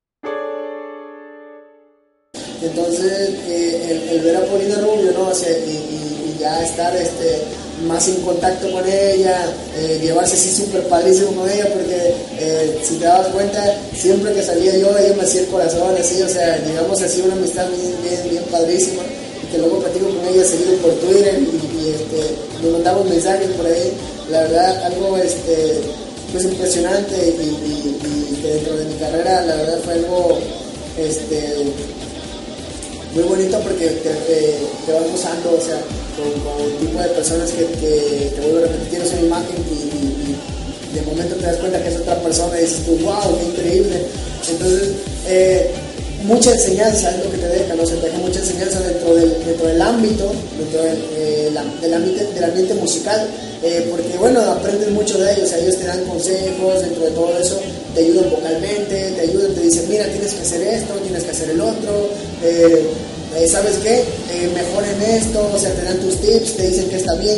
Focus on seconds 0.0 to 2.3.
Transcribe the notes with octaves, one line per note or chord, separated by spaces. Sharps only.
D4 G#4 A4 C#5 D5